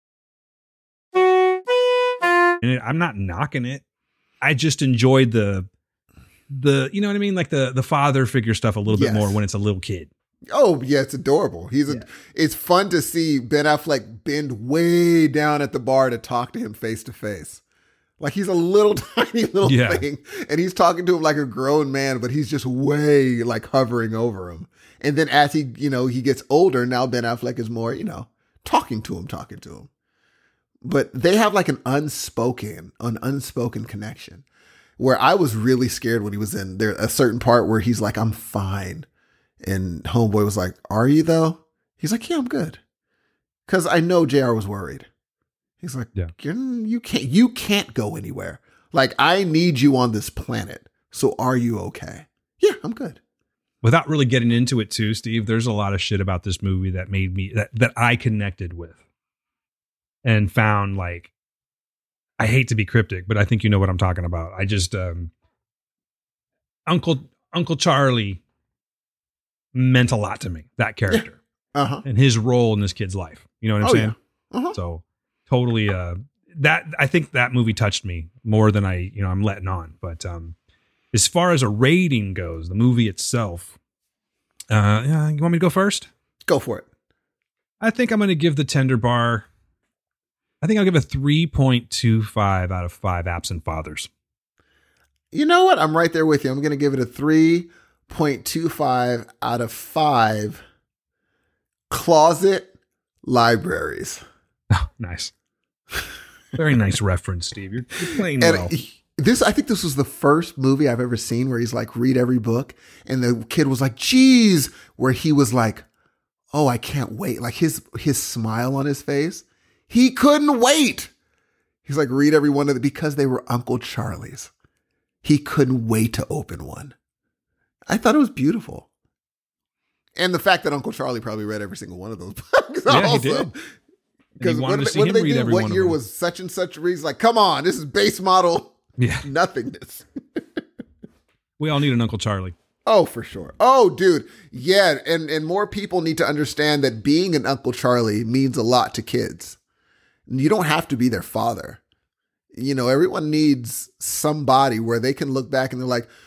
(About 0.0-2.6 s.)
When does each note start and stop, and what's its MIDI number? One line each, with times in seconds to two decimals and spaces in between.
1.15 1.53 66
1.68 2.12 71
2.22 2.51 65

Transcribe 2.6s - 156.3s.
in it. I'm not knocking it. I just enjoyed the the you know what I mean, like the the father figure stuff a little Yes. bit more when it's a little kid. Oh yeah, it's adorable. He's a, it's fun to see Ben Affleck bend way down at the bar to talk to him face to face. Like he's a little tiny little Yeah. thing, and he's talking to him like a grown man, but he's just way like hovering over him. And then as he, you know, he gets older, now Ben Affleck is more, you know, talking to him, talking to him. But they have like an unspoken, an unspoken connection. Where I was really scared when he was in there, a certain part where he's like, "I'm fine," and Homeboy was like, "Are you though?" He's like, "Yeah, I'm good," because I know Jr. was worried. He's like, Yeah. "You're- "You can't, you can't go anywhere. Like I need you on this planet. So are you okay?" Yeah, I'm good. Without really getting into it too, Steve, there's a lot of shit about this movie that made me that that I connected with and found like I hate to be cryptic, but I think you know what I'm talking about. I just um Uncle Uncle Charlie meant a lot to me, that character. Uh huh. And his role in this kid's life. You know what I'm Oh, saying? yeah. Uh-huh. So totally uh that I think that movie touched me more than I, you know, I'm letting on. But um as far as a rating goes, the movie itself, uh you want me to go first? Go for it. I think I'm gonna give the tender bar I think I'll give a 3.25 out of five absent fathers. You know what? I'm right there with you. I'm going to give it a 3.25 out of 5 closet libraries. Oh, nice. Very nice reference, Steve. You're, you're playing And well. This, I think this was the first movie I've ever seen where he's like, read every book. And the kid was like, geez, where he was like, oh, I can't wait. Like his, his smile on his face, he couldn't wait. He's like, read every one of them because they were Uncle Charlie's. He couldn't wait to open one. I thought it was beautiful. And the fact that Uncle Charlie probably read every single one of those books. Yeah, he did. Because what, did they- what did they do? What year was such and such? He's like, come on, this is base model Yeah. nothingness. We all need an Uncle Charlie. Oh, for sure. Oh, dude. Yeah, and and more people need to understand that being an Uncle Charlie means a lot to kids. You don't have to be their father. You know, everyone needs somebody where they can look back and they're like,